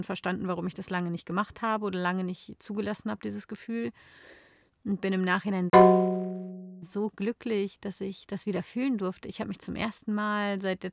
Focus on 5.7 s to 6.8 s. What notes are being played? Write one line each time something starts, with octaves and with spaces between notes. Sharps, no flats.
F#3 F#4 G4 D#5 F#5 B5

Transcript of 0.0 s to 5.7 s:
verstanden, warum ich das lange nicht gemacht habe oder lange nicht zugelassen habe, dieses Gefühl. Und bin im Nachhinein